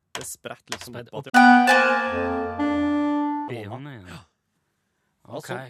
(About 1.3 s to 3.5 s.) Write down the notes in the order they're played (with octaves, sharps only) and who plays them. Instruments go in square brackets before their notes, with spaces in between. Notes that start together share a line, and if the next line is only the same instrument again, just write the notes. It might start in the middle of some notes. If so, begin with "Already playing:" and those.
[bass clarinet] B3 [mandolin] F#5 G5
[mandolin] A#3 G#5 A5 [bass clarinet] C5
[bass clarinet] F2
D4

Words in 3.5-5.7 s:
i hånda. Ja, Ok. så,